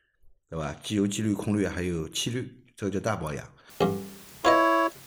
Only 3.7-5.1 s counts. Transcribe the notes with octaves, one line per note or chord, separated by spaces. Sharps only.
A1 G2
E4 F4 B4 C#5 D#5